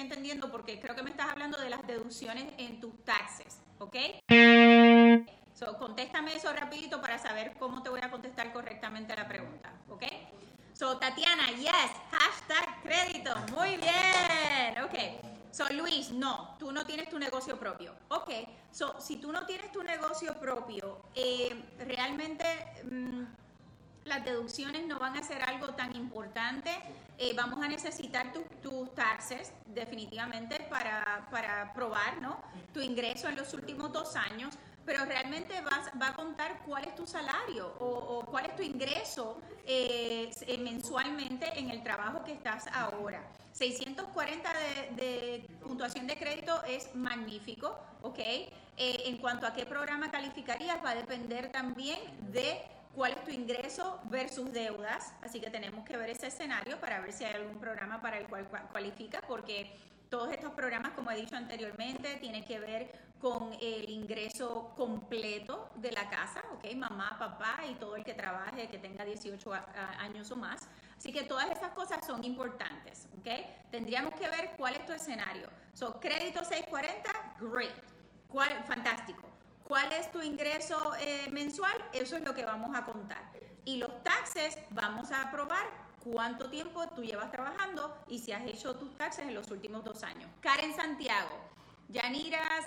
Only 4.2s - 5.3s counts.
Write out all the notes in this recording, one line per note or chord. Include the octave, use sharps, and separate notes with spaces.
A#3